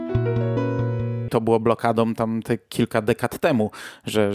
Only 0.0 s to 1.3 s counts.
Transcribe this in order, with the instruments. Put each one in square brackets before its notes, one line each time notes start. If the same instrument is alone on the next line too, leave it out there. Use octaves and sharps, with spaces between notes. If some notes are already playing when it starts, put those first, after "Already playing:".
Already playing: [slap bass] B3 [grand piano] E4
[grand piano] F#4
[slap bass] A#2
[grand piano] A#4
[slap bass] A#2 [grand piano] C#5
[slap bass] C#4 [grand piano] B4
[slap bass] A#2
A#2